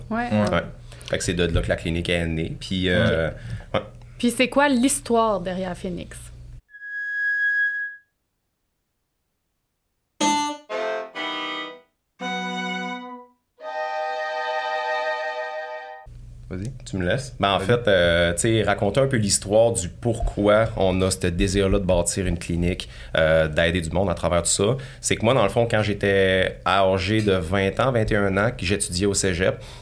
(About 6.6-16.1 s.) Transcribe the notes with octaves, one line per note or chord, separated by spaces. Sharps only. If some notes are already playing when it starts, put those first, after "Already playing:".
G#6
D4
C3 F3 A3 C4
D#3 E3 G3 B3
F#3 B3 F#5 B5
B4 D#5 G5 A5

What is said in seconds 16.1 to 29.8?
Vas-y. Tu me laisses? Ben, en fait, euh, tu sais, raconter un peu l'histoire du pourquoi on a ce désir-là de bâtir une clinique, euh, d'aider du monde à travers tout ça. C'est que moi, dans le fond, quand j'étais âgé de 20 ans, 21 ans, que j'étudiais au cégep,